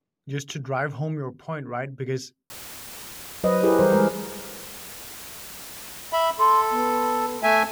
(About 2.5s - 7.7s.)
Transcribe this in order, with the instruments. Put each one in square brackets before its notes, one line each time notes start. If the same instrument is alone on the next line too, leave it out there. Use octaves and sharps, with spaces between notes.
[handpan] F#3 B4 C5 D#5
E4 G4 G#4 A#4 B4
E3 G3 A#4 C5
G#3 G#4 A#4
[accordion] E5 B5
[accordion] A4 [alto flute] C6
[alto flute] B3
[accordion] A3 E5 G#5